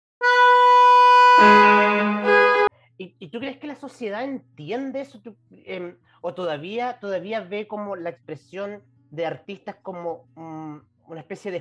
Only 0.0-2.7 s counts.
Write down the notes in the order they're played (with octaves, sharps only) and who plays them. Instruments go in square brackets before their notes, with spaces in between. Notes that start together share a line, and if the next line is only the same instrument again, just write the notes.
[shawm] B4
[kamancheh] G#3
G#4 B4